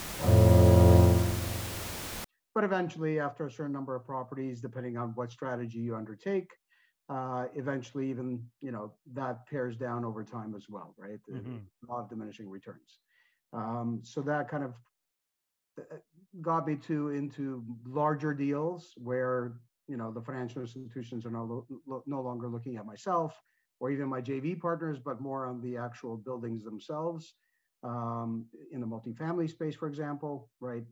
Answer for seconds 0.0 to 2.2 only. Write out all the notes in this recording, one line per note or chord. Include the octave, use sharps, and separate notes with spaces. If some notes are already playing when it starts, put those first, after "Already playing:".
F2 A2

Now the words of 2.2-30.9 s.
But eventually, after a certain number of properties, depending on what strategy you undertake, uh, eventually even you know that pairs down over time as well, right? Mm-hmm. Law of diminishing returns. Um, so that kind of uh, got me to into larger deals where you know the financial institutions are no, no longer looking at myself or even my JV partners, but more on the actual buildings themselves um, in the multifamily space, for example, right?